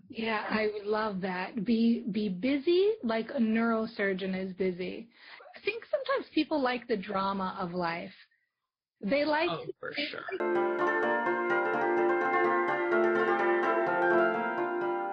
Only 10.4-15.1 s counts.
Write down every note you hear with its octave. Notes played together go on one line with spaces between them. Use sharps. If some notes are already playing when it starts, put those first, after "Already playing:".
Already playing: A3 D4 F4 G4 A4 C5
G3
D4 F4
A4
A#3 D5
F4 C5
G3 A#4
A4
A#3 D4 F4
G4
G3 A4
C5
C4 F4 A4
F4
A#3 G4
D4 F4 G4
A3 A#4
A4
C4 F4 A4
G4
G3 A4
C4 E4 A4
F3 A#4
G5
A3 E4
F5
A#3
D4 F4
G3